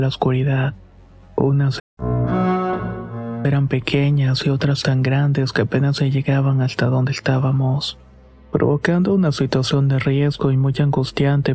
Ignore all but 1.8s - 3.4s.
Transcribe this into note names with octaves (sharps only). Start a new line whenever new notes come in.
B1
F#3
A#1
A#2